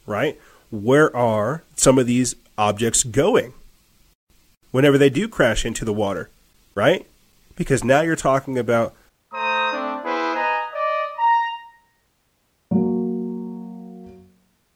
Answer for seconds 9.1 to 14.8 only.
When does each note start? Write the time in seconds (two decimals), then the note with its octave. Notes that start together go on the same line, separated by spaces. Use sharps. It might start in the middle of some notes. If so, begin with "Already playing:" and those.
9.33 A3 C5 A#5 D#6
9.72 A3 C4 D4
10.05 B3 E4 G#4 B4 C5
10.35 B4 D#5 G#5 A#5
10.73 D5 D#5
11.17 A#5
12.71 F#3 A#3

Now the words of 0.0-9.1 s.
Right? Where are some of these objects going? Whenever they do crash into the water, right? Because now you're talking about